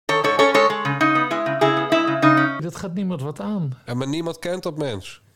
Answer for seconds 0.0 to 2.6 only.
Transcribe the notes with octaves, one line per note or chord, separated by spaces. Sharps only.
D#3 A4 C#5
G#2 A4 C#5
C#4 A4 C#5
G#3 A4 C#5
G#3
C#3
C#3 D#4
B3
G#3 E4
C#3
C#3 E4 G#4
B3
G#3 E4
C#3
C#3 D#4
C#4